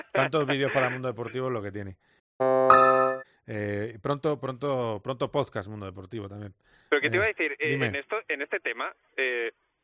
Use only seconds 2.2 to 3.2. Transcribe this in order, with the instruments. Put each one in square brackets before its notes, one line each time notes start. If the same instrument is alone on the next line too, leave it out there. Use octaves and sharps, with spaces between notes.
[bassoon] C3
[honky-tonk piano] D#6 E6 A6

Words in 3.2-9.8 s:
Eh, pronto, pronto, pronto podcast Mundo Deportivo también. Pero que te Eh, iba a decir, eh, en esto, en este tema, eh,